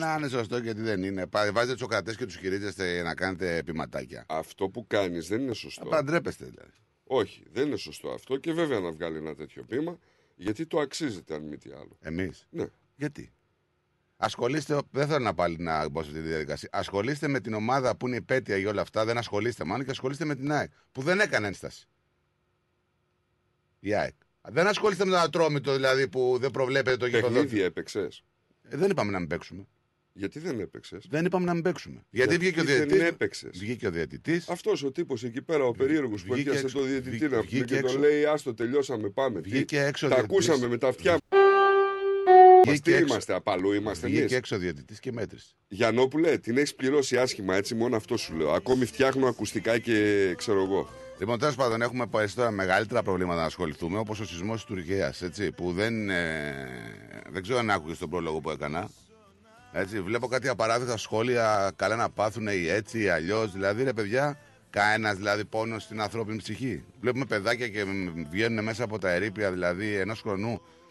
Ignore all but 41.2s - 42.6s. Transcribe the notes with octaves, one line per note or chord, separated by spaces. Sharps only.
G4
F#4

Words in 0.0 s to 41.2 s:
να είναι σωστό γιατί δεν είναι. Πα- Βάζετε τους κρατέ και τους χειρίζεστε να κάνετε ποιηματάκια. Αυτό που κάνεις δεν είναι σωστό. Παντρέπεστε δηλαδή. Όχι, δεν είναι σωστό αυτό και βέβαια να βγάλει ένα τέτοιο πείμα γιατί το αξίζεται αν μη τι άλλο. Εμείς. Ναι. Γιατί; Ασχολείστε, δεν θέλω να πάλι να μπω σε αυτή τη διαδικασία. Ασχολείστε με την ομάδα που είναι υπέτεια για όλα αυτά. Δεν ασχολείστε μάλλον και ασχολείστε με την ΑΕΚ που δεν έκανε ένσταση. Η ΑΕΚ. Δεν ασχολείστε με τον Ατρόμητο δηλαδή που δεν προβλέπετε το γηπεδό. Παιχνίδια έπαιξες. Ε, δεν είπαμε να μην παίξουμε. Γιατί δεν έπαιξες; Δεν είπαμε να μην παίξουμε. Γιατί, βγήκε ο δεν διαιτητής; έπαιξες. Βγήκε ο διαιτητής. Αυτός ο τύπος εκεί πέρα, ο περίεργος που βγήκε έπιασε έξω- το διαιτητή βγήκε- να πούμε βγήκε και το έξω- λέει Άστο, τελειώσαμε, πάμε. Τι- Βγήκε έξω ο Τα διαιτητής. ακούσαμε με τα αυτιά μας.